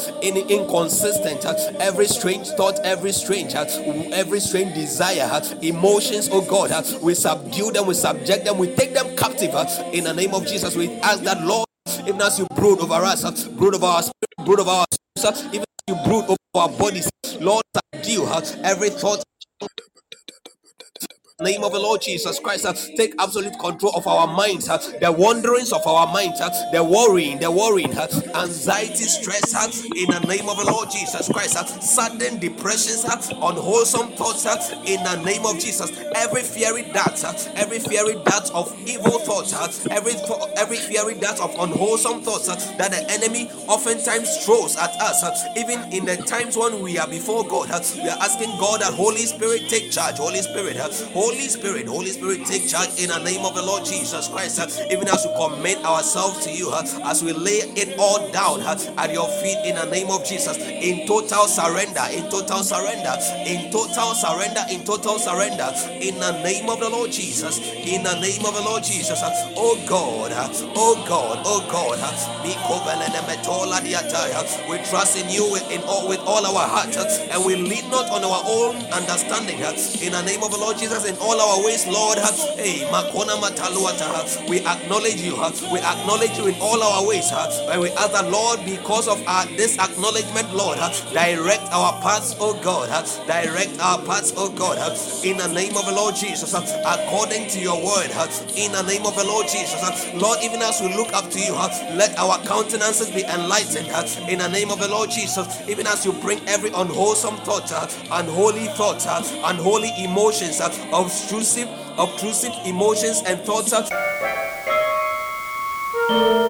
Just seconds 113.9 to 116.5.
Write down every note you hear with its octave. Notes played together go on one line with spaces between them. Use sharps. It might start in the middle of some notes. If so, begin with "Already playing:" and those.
D5 F5 F#5 C#7
C#5 E5 G5
C#5 D#5 C#6 E6 C7
A#4
A3 D5 G7